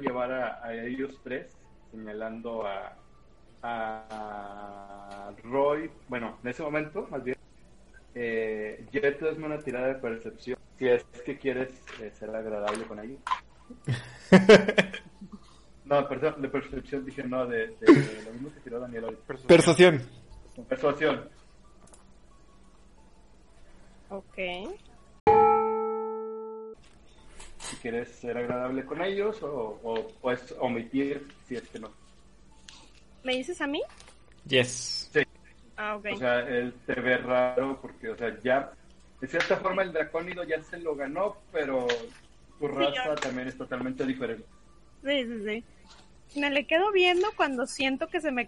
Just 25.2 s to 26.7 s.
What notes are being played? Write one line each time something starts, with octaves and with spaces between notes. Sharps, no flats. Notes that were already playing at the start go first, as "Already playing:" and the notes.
A4 G#5